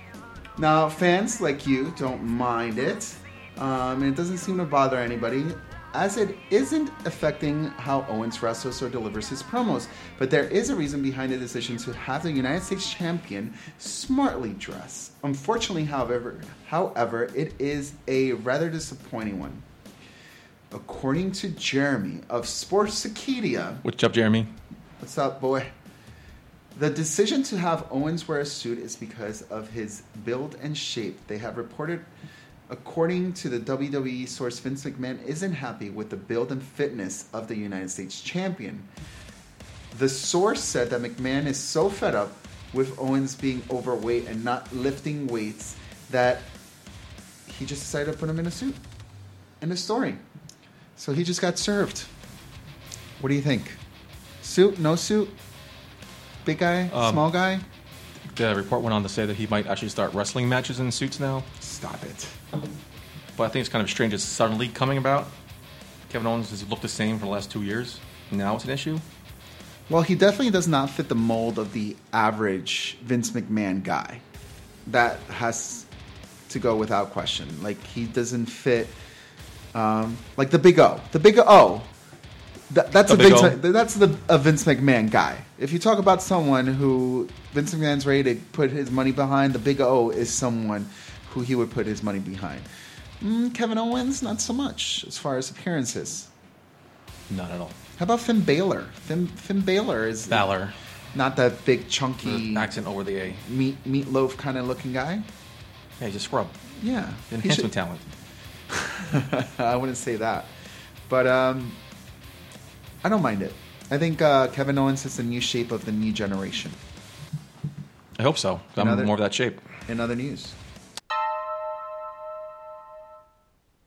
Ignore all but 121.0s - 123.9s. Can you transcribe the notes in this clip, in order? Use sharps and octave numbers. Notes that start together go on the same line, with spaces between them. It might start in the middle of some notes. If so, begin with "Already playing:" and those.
D#5 A5 C6 E6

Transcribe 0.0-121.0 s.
Now, fans like you don't mind it, um, and it doesn't seem to bother anybody, as it isn't affecting how Owens wrestles or delivers his promos. But there is a reason behind the decision to have the United States champion smartly dress. Unfortunately, however, however, it is a rather disappointing one. According to Jeremy of Sportskeeda, What's up, Jeremy? what's up, boy? The decision to have Owens wear a suit is because of his build and shape. They have reported, according to the WWE source, Vince McMahon isn't happy with the build and fitness of the United States champion. The source said that McMahon is so fed up with Owens being overweight and not lifting weights that he just decided to put him in a suit. End of story. So he just got served. What do you think? Suit, no suit? Big guy, Um, small guy? The report went on to say that he might actually start wrestling matches in suits now. Stop it. But I think it's kind of strange it's suddenly coming about. Kevin Owens has looked the same for the last two years. Now it's an issue. Well, he definitely does not fit the mold of the average Vince McMahon guy. That has to go without question. Like he doesn't fit, um, like the Big O. The Big O. That, that's The a Big Vince. O. That's the a Vince McMahon guy. If you talk about someone who Vince McMahon's ready to put his money behind, the Big O is someone who he would put his money behind. Mm, Kevin Owens, not so much as far as appearances. Not at all. How about Finn Balor? Finn, Finn Balor is Balor. not that big chunky Accent over the A. meat meatloaf kind of looking guy. Yeah, he's a scrub. Yeah, Enhancement talent. I wouldn't say that, but um, I don't mind it. I think uh, Kevin Owens is the new shape of the new generation. I hope so. I'm Another- more of that shape. In other news,